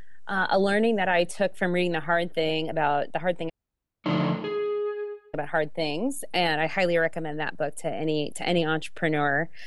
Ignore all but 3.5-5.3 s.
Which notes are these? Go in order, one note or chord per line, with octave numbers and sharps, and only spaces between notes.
D3 F3 A3 D4 D#4
G#4